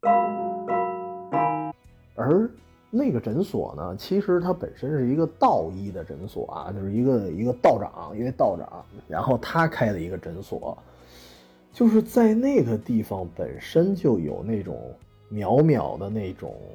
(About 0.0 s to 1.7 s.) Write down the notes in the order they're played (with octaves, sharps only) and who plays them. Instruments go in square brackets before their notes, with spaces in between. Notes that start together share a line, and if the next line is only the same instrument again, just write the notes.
[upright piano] G#3 [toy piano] A#4 F5 B5
[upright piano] F#3
G#3
F#3
[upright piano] F#3 [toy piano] A#4 F5 B5
[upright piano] D#3 [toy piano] D#4 A#4 F5 G#5 B5